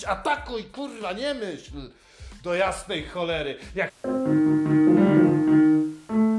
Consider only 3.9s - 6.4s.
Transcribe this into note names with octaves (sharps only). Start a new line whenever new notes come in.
C4
D#3
D#3
D#3
F3
G3
D#3
F3
D#3
D#3
A3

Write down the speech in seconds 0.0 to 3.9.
atakuj, kurwa, nie myśl. Do jasnej cholery. Jak